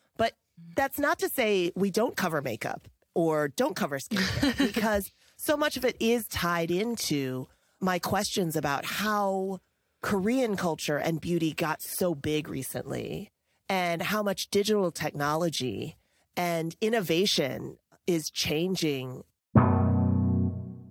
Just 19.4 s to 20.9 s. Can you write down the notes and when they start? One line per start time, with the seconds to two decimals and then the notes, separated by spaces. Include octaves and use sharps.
19.55 F#2 B2 A3